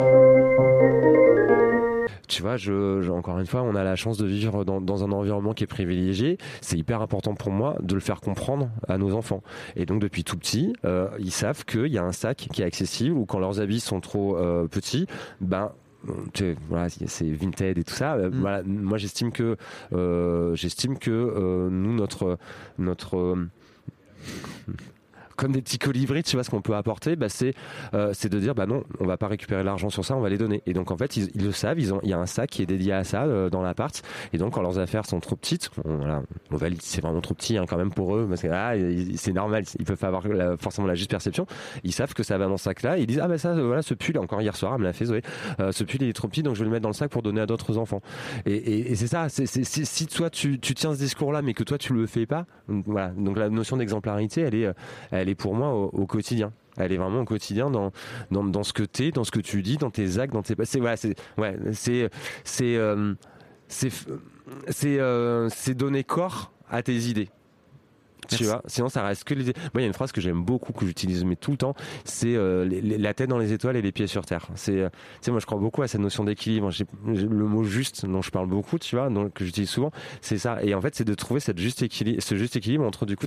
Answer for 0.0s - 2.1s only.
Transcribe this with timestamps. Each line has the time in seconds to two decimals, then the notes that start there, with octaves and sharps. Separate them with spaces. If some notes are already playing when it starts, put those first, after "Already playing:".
Already playing: C3 C5
0.12 C4
0.34 C4
0.58 C3
0.80 C4 A#4
0.91 A#4
1.03 D#4 A#4
1.15 C5
1.26 A#2 A#4
1.37 G#4
1.48 A#3 G#4
1.60 A#4
1.72 A#3